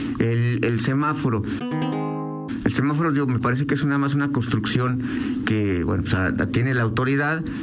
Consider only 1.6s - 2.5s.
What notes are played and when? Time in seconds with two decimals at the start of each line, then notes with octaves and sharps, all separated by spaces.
1.61 B3
1.71 D#3
1.82 C4
1.92 G#3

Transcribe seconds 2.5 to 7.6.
El semáforo, yo me parece que es nada más una construcción que, bueno, tiene la autoridad